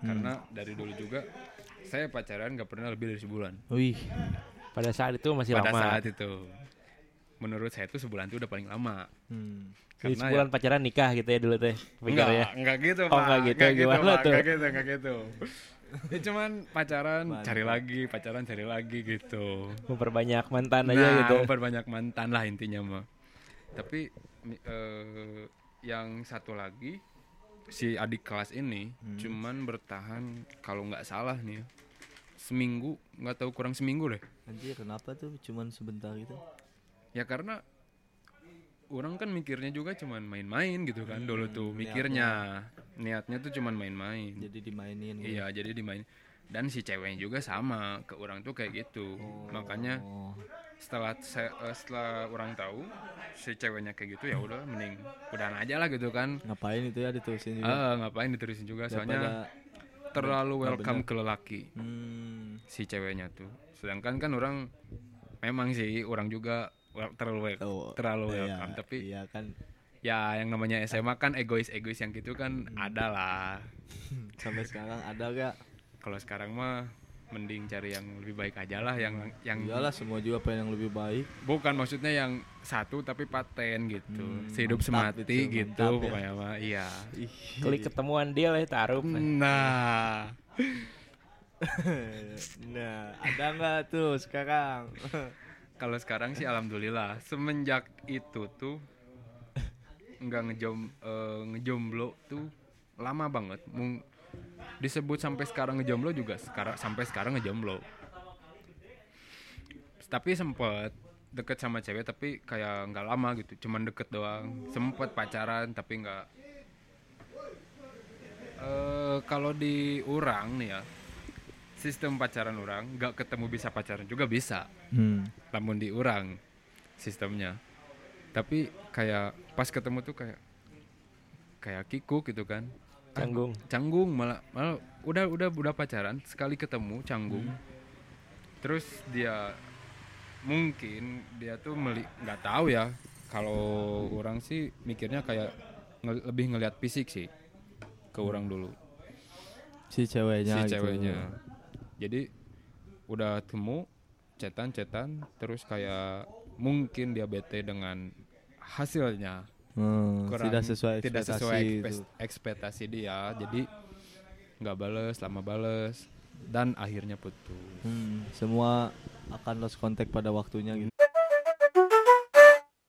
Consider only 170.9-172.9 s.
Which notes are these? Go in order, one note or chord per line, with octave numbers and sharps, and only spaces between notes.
D5
E5
D5
E5
D5
F#4
A4
B4
D5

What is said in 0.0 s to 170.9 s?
karena dari dulu juga saya pacaran nggak pernah lebih dari sebulan Wih, Pada saat itu masih pada lama. saat itu menurut saya itu sebulan itu udah paling lama hmm. Jadi sebulan pacaran nikah gitu ya dulu teh. Enggak, ya. enggak gitu, Oh, Pak. enggak gitu. Enggak Gimana Pak. tuh? Enggak gitu, enggak gitu. Ya cuman pacaran, Mantap. cari lagi, pacaran cari lagi gitu. Memperbanyak mantan nah, aja gitu. memperbanyak mantan lah intinya mah. Tapi eh, yang satu lagi si adik kelas ini Hmm. cuman bertahan kalau nggak salah nih ya, seminggu nggak tahu kurang seminggu deh Anjir kenapa tuh cuman sebentar gitu? ya karena orang kan mikirnya juga cuman main-main gitu kan dulu Hmm, tuh mikirnya niatnya tuh cuman main-main Jadi dimainin gitu. Iya, jadi dimain dan si ceweknya juga sama ke orang tuh kayak gitu. Makanya Oh. Setelah saya eh, setelah orang tahu si ceweknya kayak gitu ya udah mending udahan aja lah gitu kan. Ngapain itu ya diterusin juga? Ah, ngapain diterusin juga soalnya terlalu welcome ke lelaki Hmm. si ceweknya tuh. Sedangkan kan orang memang sih orang juga terlalu wel- Oh, terlalu iya, welcome tapi iya kan ya yang namanya SMA kan egois-egois yang gitu kan ada lah. sampai sekarang ada gak? Kalau sekarang mah mending cari yang lebih baik aja lah yang yang Iyalah semua juga pengen yang lebih baik. bukan maksudnya yang satu tapi paten gitu Hmm, sehidup mantap semati itu, gitu ya. pokoknya mah iya. Klik ketemuan dia lah taruh. nah nah, ada nggak tuh sekarang? kalau sekarang sih alhamdulillah semenjak itu tuh nggak ngejom eh, ngejomblo tuh lama banget Mung- disebut sampai sekarang ngejomblo juga sekarang sampai sekarang ngejomblo. Tapi sempet deket sama cewek tapi kayak nggak lama gitu cuman deket doang. Sempet pacaran tapi nggak. Eh kalau di orang nih ya sistem pacaran orang nggak ketemu bisa pacaran juga bisa. Hmm. namun di orang sistemnya. Tapi kayak pas ketemu tuh kayak kayak kikuk gitu kan Canggung. canggung malah malah udah udah udah pacaran sekali ketemu canggung terus dia mungkin dia tuh meli nggak tahu ya kalau orang sih mikirnya kayak nge- lebih ngelihat fisik sih ke orang dulu Si ceweknya. si gitu. ceweknya jadi udah temu cetan-cetan terus kayak mungkin dia bete dengan hasilnya Hmm, kurang tidak sesuai tidak ekspektasi sesuai ekspektasi dia jadi nggak bales lama bales dan akhirnya putus Hmm, semua akan lost contact pada waktunya gitu.